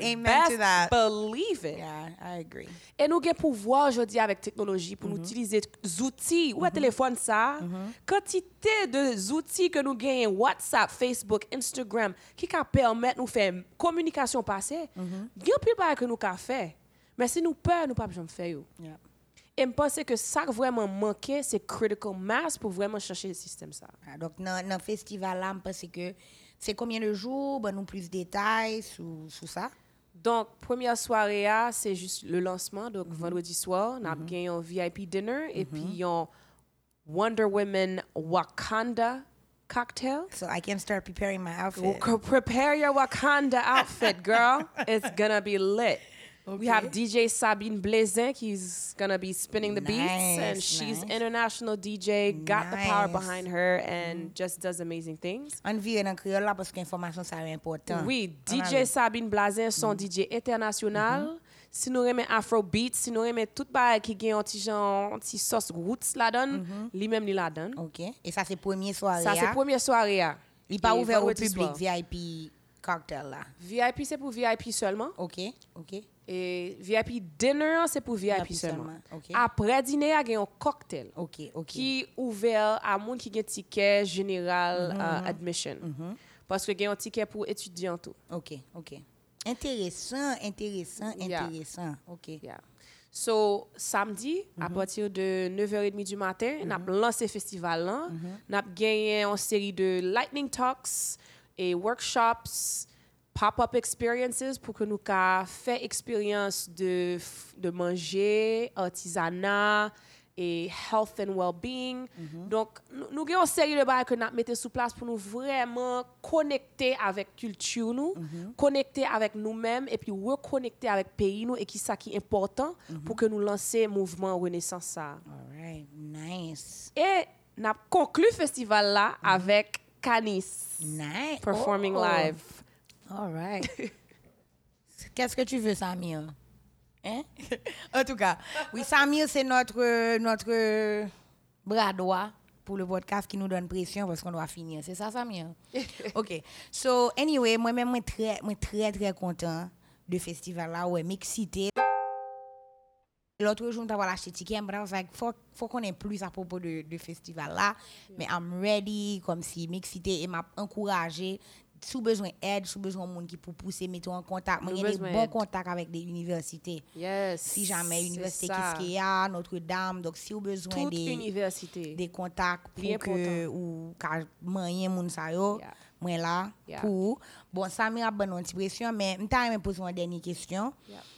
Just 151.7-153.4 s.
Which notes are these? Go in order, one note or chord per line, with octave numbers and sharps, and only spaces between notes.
G#4 C5 G5 A5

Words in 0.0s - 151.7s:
Amen Best to that. Believe it. yeah, I agree. Et nous avons pouvoir aujourd'hui avec technologie pour Mm-hmm. nous utiliser des outils. Ou un téléphone ça, quantité de outils que nous gagnons, WhatsApp, Facebook, Instagram, qui ca permettre nous faire communication passée. Mm-hmm. Il y a plus que nous ca faire. Mais si nous peur, nous pas jamais faire. Yeah. Et je pense que ça qui vraiment manquait, c'est critical mass pour vraiment chercher le système ça. Ah, donc dans dans festival je pense que c'est combien de jours? Ben nous plus de détails sur sur ça. Donc, première soirée, c'est juste le lancement. Donc, Mm-hmm. vendredi soir, on a gagné un VIP dinner et puis un Wonder Woman Wakanda cocktail. So I can start preparing my outfit. Well, prepare your Wakanda outfit, girl. it's gonna be lit. Okay. We have DJ Sabine Blazin. He's going to be spinning the nice, beats. And she's nice. international DJ, got nice. the power behind her and mm. just does amazing things. On vire nan kriol la paske informasyon sa yon important. Oui, DJ Sabine Blazin son mm-hmm. DJ international. Mm-hmm. Si nou reme Afrobeat, si nou reme tout ba ki gen yon ti jan, ti sos roots la don, li mem li la don. Ok, e sa se premye soare ya? Sa se premye soare ya. Li pa ouver ou publik VIP cocktail la? VIP se pou VIP seulement. Ok, ok. Et VIP dinner, c'est pour VIP, seulement. Okay. Après dîner, il y a un cocktail okay, okay. qui est ouvert à monde qui a un ticket général mm -hmm. uh, admission. Mm -hmm. Parce qu'il y a un ticket pour étudiants. Tout. OK, OK. Intéressant, intéressant, yeah. intéressant. OK. Yeah. So, samedi, mm -hmm. à mhm. partir de 9h30 du matin, mhm. on a lancé festival. On a gagné une série de lightning talks et workshops. Pop-up experiences pour que nous puissions faire expérience de, de manger, artisanat et health and well-being. Mhm. Donc, nous, avons une série de choses que nous mettons sous place pour nous vraiment connecter avec la culture, nous, Mhm. connecter avec nous-mêmes et puis reconnecter avec le pays nous, et qui ça qui est important Mhm. pour que nous lancer le mouvement Renaissance. ça. All right. Nice. Et nous avons conclu le festival là avec Canis Nice. performing Oh. live. All right. Qu'est-ce que tu veux, Samir? Hein? en tout cas, oui, Samir, c'est notre, notre bras droit pour le podcast qui nous donne pression parce qu'on doit finir. C'est ça, Samir? OK. So, anyway, moi-même, moi, très, moi, très, très content de festival là. Ouais, m'excité.